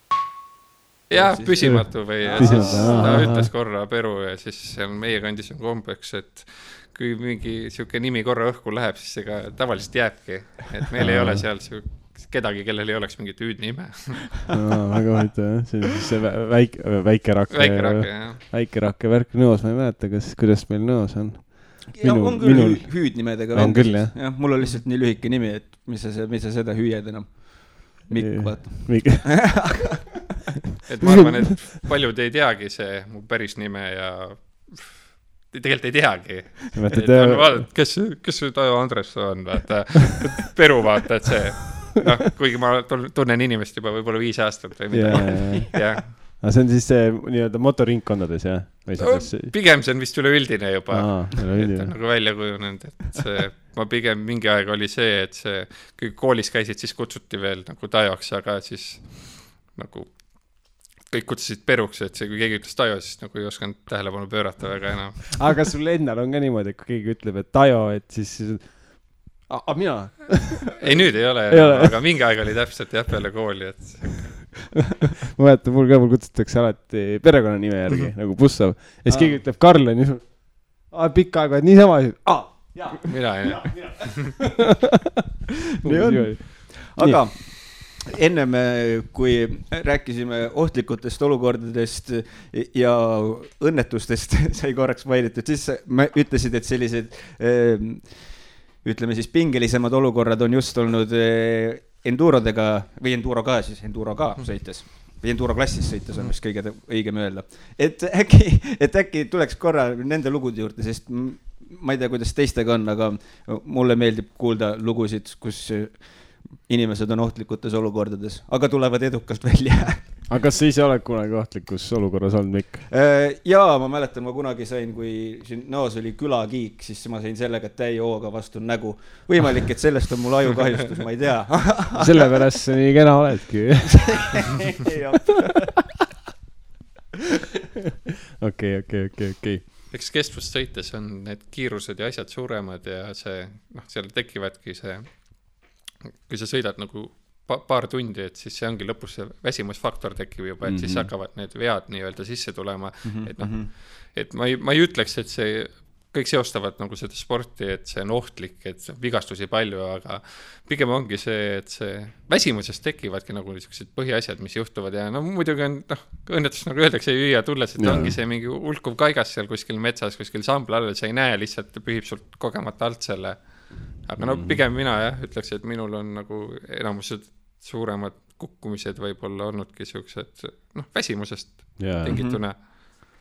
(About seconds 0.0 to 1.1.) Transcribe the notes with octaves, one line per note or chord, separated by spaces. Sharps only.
C#6